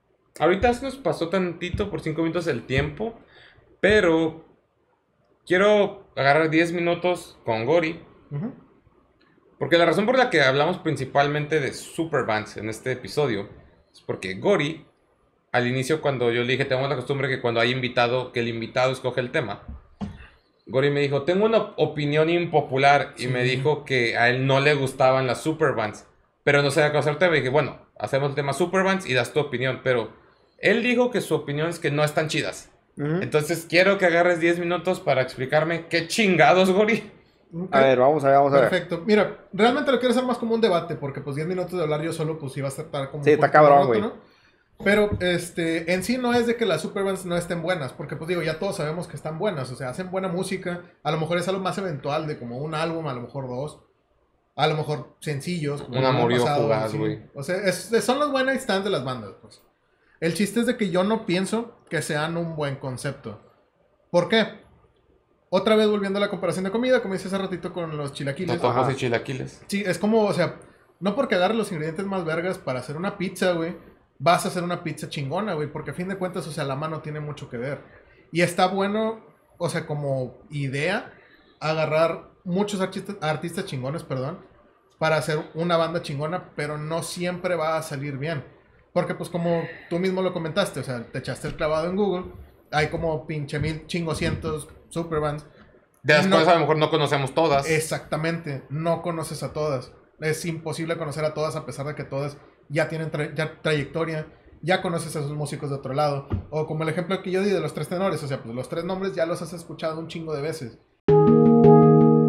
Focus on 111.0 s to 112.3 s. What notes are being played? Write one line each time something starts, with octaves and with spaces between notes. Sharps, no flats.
D#3 G#4
A#3
A#3
D#3 G#4
D#3
A#3